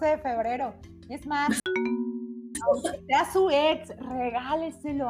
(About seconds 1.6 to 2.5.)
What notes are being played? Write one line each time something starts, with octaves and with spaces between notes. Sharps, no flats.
F#4
A#3
B3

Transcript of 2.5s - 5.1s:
aunque sea su ex, regáleselo,